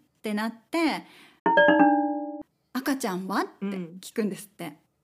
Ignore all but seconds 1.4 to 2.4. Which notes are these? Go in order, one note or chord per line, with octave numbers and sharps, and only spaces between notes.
E4
D5
D#4
D4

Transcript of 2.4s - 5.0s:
「赤ちゃんは?」って聞くんですって。